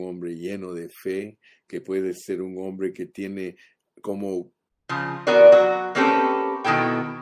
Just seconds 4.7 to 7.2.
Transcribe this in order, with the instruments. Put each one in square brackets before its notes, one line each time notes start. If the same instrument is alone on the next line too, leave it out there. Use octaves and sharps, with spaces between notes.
[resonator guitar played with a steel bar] C#3 F3
E3 B3 F#4 A#4 D5
F#3 F#4
A#3 C4 C#4 G4 A4 B4
B2 D#3 A3 E4 A4 G5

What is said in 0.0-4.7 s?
hombre lleno de fe, que puedes ser un hombre que tiene como